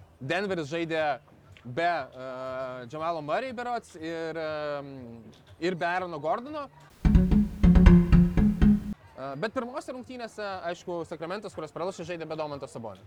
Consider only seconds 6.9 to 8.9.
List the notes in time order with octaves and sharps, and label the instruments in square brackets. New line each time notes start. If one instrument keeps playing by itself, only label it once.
[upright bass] G#3
F#3
G#3
F3
F#3
F3
F3
G#3
G#3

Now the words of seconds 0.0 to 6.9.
Denveris žaidė be uh, Džamalo Murray berots ir, um, ir be Aarono Gordono.